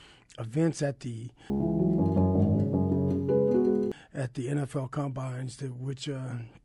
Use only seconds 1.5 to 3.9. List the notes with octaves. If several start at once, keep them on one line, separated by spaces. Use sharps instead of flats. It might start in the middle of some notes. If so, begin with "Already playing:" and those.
Already playing: C#2
E3
F#3
F#2
F#2
G#1
C#3
F#2
C#3
C#3
G#3 B4
B3
F#4
G#3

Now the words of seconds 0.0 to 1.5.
events at the